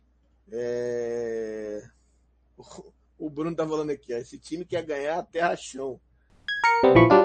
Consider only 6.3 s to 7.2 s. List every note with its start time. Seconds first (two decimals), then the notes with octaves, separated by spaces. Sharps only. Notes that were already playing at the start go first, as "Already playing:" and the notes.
6.48 G#6
6.64 A#4 C#7
6.83 C3 G3 B3 C4
6.95 A#1 E3 F3 B5 C#6
7.10 F#3 G3 D4 F4